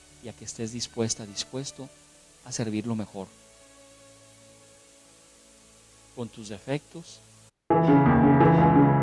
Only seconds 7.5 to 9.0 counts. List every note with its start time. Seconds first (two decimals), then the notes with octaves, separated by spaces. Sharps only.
7.70 E3
7.88 C#3
8.06 D#2
8.23 C#3
8.40 E3
8.58 C#2
8.75 C#3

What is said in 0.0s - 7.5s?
y a que estés dispuesta, dispuesto a servirlo mejor. Con tus defectos,